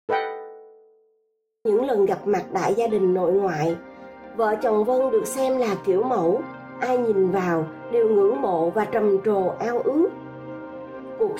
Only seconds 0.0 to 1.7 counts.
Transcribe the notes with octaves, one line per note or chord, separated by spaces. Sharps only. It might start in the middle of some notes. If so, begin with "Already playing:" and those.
A4 B4 D#5 F#5 G5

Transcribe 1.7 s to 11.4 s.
những lần gặp mặt đại gia đình nội ngoại, vợ chồng Vân được xem là kiểu mẫu, ai nhìn vào đều ngưỡng mộ và trầm trồ ao ước cuộc